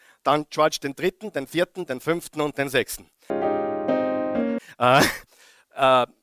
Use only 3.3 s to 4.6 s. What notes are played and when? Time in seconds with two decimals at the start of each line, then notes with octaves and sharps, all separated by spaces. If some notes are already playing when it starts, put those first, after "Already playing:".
Already playing: G#3 C#4 D#4 F4 G4 G#4
3.42 D#4 G4
3.88 C4 D#4
4.34 A#3 C#4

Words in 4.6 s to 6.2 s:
Äh, äh,